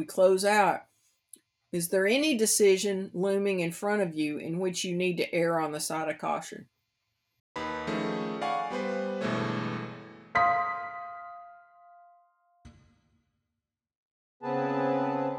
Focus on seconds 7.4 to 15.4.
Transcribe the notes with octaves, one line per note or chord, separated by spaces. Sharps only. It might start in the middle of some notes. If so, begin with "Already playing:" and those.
D#2 D#4 B4 B5
D#3 F3 A3 C#4 D#4 G#4
D5 F5 F#5 G#5 B5 C#6
G3 B3 B4 C5
G1 B2 E3 G#3 A3 C#5
F5 C6 D#6 B6
C#3 B3 C4 G#4 B4 A5